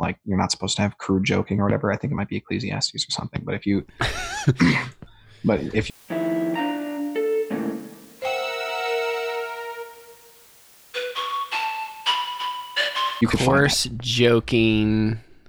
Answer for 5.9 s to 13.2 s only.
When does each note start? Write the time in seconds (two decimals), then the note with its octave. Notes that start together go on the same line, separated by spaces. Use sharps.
6.10 F2 D#3 E4
6.55 D4 F5 A#5
7.16 A4
7.51 G#2 C#3 E3 A3 A#3
8.22 A#4 C5 E5 F#5 G5 E6
10.95 B4
11.15 C#6
11.52 A5
12.07 B5
12.39 B5
12.77 D5
12.95 C6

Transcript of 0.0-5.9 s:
like you're not supposed to have crude joking or whatever, I think it might be Ecclesiastes or something. But if you but if